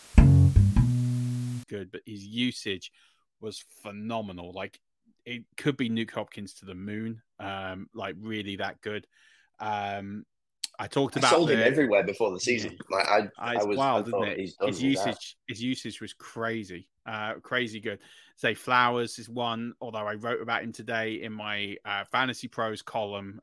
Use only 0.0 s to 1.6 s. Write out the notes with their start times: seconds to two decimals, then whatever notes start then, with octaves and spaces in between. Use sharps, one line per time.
0.18 F#2 C#3
0.56 G2
0.76 B2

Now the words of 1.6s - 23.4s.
good, but his usage was phenomenal. Like it could be Nuk Hopkins to the moon. Um, like really that good. Um, I talked about I sold the, him everywhere before the season. Yeah. Like I, I, I was wild, isn't it? His usage, his usage was crazy, uh, crazy good. Zay Flowers is one, although I wrote about him today in my uh, fantasy pros column